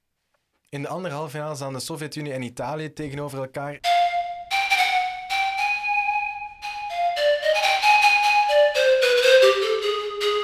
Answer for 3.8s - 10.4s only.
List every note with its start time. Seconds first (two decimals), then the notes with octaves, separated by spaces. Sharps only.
3.84 F5
4.51 G5
4.70 G5
4.77 F#5
5.30 G5
5.57 G#5
6.63 G#5
6.89 F5
7.16 D5
7.42 D#5
7.54 G#5
7.62 G5
7.82 G#5
8.02 G#5
8.23 G#5
8.48 D5
8.75 C5
9.02 B4
9.17 B4
9.22 C5
9.42 G4
9.62 A4
9.81 G#4
10.21 G#4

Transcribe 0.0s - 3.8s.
In de andere halve finale staan de Sovjet-Unie en Italië tegenover elkaar.